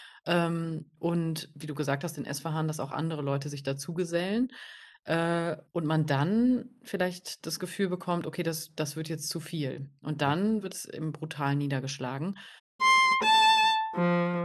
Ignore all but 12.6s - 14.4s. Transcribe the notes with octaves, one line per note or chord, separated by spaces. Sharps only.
C6
A5
F3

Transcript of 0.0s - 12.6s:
Ähm, und wie du gesagt hast, in Esfahan, dass auch andere Leute sich dazugesellen. Äh, und man dann vielleicht das Gefühl bekommt, okay, das, das wird jetzt zu viel. Und dann wird es eben brutal niedergeschlagen.